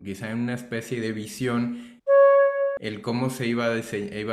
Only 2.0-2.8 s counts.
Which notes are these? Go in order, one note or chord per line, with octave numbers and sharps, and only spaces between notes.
C#5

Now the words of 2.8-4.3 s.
el cómo se iba a, iba